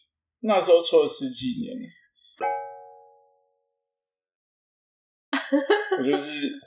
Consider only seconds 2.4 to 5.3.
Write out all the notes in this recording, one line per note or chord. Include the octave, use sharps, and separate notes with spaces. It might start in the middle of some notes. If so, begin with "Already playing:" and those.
A#4 C#5 F#5 G#5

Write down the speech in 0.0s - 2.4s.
那时候抽了十几年，